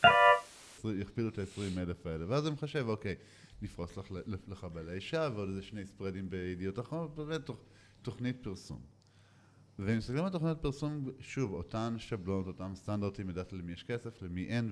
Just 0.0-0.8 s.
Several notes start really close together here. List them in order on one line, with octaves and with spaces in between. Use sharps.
F5 B4 D5